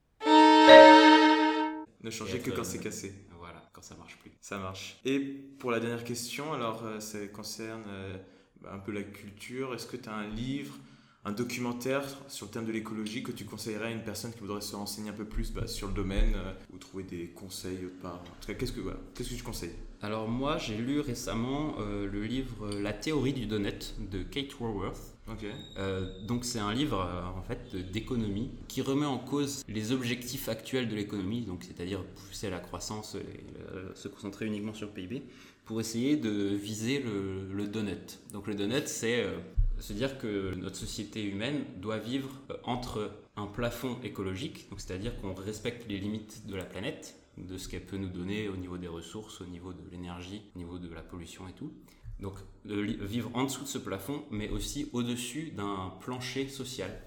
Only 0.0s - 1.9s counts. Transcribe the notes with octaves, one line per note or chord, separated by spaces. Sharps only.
D#4 A4
C#5 D#5 A#5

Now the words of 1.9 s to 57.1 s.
ne changer que quand c'est cassé. Voilà, quand ça marche plus. Ça marche. Et pour la dernière question, alors ça concerne un peu la culture. Est-ce que tu as un livre un documentaire sur le thème de l'écologie que tu conseillerais à une personne qui voudrait se renseigner un peu plus bah, sur le domaine euh, ou trouver des conseils autre part En tout cas, qu'est-ce que, voilà, qu'est-ce que tu conseilles? Alors moi, j'ai lu récemment euh, le livre La théorie du donut de Kate Raworth. Euh, donc c'est un livre en fait d'économie qui remet en cause les objectifs actuels de l'économie, donc c'est-à-dire pousser la croissance et se concentrer uniquement sur le PIB, pour essayer de viser le, le donut. Donc le donut, c'est se dire que notre société humaine doit vivre euh, entre un plafond écologique, c'est-à-dire qu'on respecte les limites de la planète, de ce qu'elle peut nous donner au niveau des ressources, au niveau de l'énergie, au niveau de la pollution et tout. Donc de vivre en dessous de ce plafond, mais aussi au-dessus d'un plancher social.